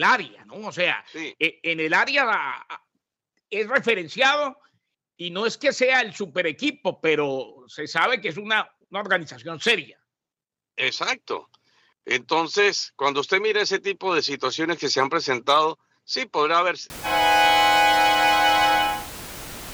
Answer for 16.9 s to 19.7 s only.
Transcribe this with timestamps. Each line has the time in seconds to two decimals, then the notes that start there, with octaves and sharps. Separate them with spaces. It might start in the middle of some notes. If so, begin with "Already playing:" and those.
17.05 D#4 B4 C5 E5 F#5 G#5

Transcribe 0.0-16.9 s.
área, ¿no? O sea, eh, en el área es referenciado y no es que sea el super equipo, pero se sabe que es una, organización seria. Exacto. Entonces, cuando usted mira ese tipo de situaciones que se han presentado, sí, podrá haber